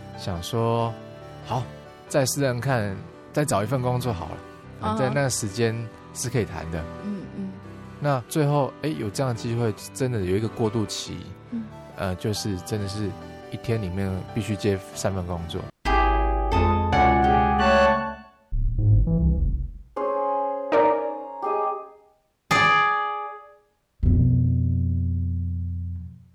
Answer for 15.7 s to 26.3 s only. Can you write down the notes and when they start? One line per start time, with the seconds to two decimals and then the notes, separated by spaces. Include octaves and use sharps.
15.85 G#1 E4 G4 G#4
16.52 F2 G#3 A4 A5 D#6
16.92 C#2 B2 D5 F#5 G#5
17.24 G4 G#4
17.59 A3 C#5 A5 F#6
18.52 D1
18.66 D#1
18.78 G#2
18.91 G1
19.07 E3
19.20 C2
19.38 F1
19.96 C#4 G#4 C5
20.72 D#4 A#4 D5 A#5
21.42 G4 G#4 D#5
22.51 G#4 D5
24.03 F2 B2